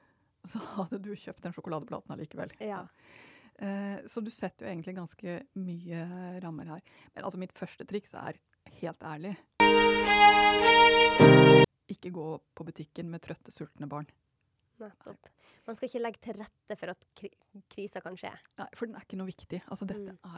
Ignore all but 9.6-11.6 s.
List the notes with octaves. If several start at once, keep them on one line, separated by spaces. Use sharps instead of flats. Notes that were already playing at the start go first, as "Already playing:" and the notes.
Already playing: G#3 D#4 A#4
G#4
A#4
C3 D#3 G3 A#4